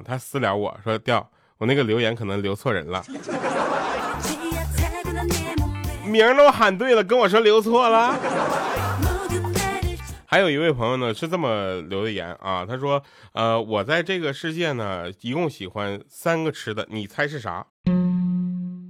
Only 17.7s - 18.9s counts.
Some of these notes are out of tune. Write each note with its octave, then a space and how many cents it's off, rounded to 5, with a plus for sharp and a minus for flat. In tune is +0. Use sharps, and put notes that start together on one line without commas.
F3 +45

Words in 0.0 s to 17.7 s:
他私聊我说调，我那个留言可能留错人了，名都喊对了，跟我说留错了。还有一位朋友呢，是这么留的言啊，他说，呃，我在这个世界呢，一共喜欢三个吃的，你猜是啥？